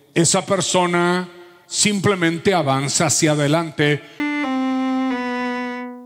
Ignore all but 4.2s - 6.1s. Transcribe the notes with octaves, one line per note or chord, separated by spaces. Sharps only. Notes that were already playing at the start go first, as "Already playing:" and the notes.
Already playing: D4
C4
B3